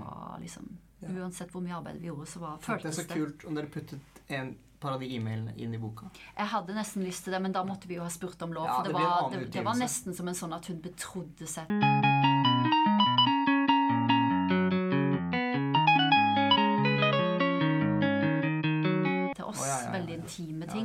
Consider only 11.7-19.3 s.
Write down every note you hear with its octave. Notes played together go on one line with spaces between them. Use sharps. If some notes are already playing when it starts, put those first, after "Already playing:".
Already playing: G#3
C#3 G#5
C#3 G#5
C#4 A#5
B2 B5
D#4
A#5
G#3
B5
B2
B5
C#4 A#5
C#4
C#4 A#5
A#2
C#4 A#5
F#2
F#3
F#3
C#3
F2
B3
C#3
D#3 A#5
G#5
C#4 F#5
G#2 G#5
C#4
B5
G#3 A#5
C#3
B4
G#3 D#5
C#5
F3
C#4 C#5
D#3
G#2
C#4
D#3
D#3
D#3
F#3
C#4